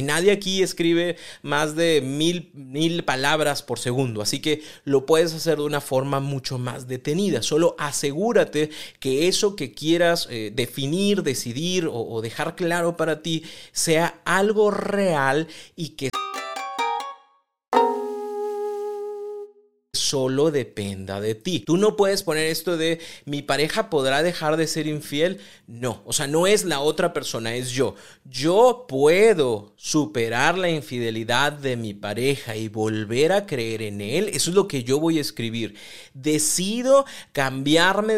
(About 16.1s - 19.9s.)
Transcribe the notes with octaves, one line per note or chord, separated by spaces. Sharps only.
G4 D#6
G4 D5 E5
C#5 G5
A#4 G5 G#5 D#6
C#5
B3 C4 G#4 A#4